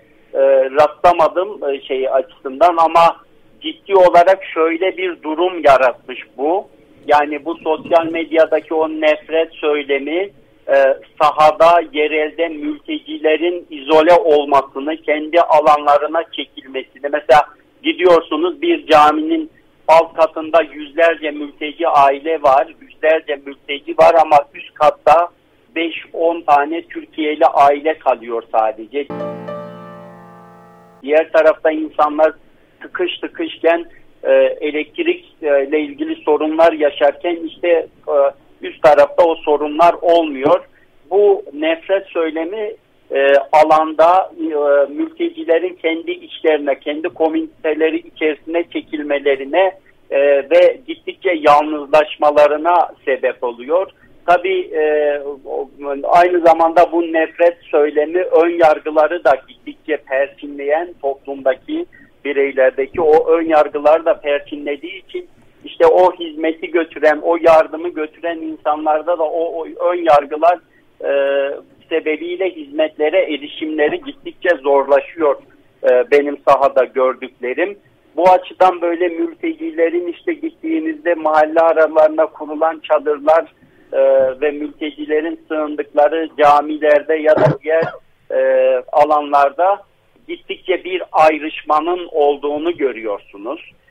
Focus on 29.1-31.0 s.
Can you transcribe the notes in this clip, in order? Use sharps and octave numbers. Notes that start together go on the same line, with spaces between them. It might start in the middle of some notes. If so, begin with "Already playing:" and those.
Already playing: A#2 F3 A3 D4
D5
D5